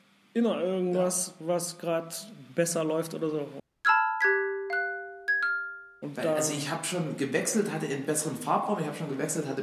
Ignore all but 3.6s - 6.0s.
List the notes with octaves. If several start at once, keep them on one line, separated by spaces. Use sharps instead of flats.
A5 B5 E6 F6 G#6
G4 F#6 G#6 B6
F5 F#6
G#6
F6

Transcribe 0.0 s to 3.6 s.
immer irgendwas, was gerade besser läuft oder so.